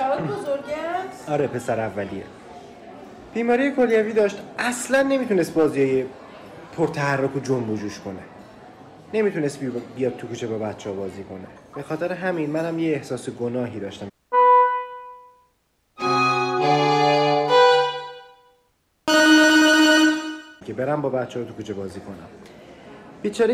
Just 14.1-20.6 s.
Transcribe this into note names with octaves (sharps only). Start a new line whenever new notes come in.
B4
C3 F#4 G#5 D#6
D3 G#4 D5 F#5
B4 G5
D#4 F#6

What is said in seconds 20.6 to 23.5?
که برم با بچه ها تو کوچه بازی کنم. بیچاره